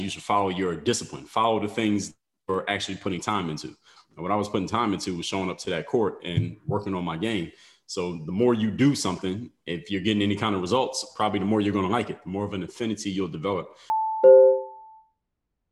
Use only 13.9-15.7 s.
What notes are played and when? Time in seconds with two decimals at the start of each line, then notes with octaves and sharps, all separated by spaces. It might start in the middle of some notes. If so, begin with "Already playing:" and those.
Already playing: A5
14.23 G4 C5